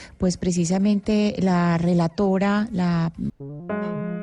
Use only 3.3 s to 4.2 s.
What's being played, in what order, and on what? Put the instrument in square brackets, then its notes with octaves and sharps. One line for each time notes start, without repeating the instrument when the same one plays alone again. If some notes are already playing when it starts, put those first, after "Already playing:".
[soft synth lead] C#3
D3
F3
[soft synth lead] F#3 [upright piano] G#3
[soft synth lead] F#3
F3
D3
F3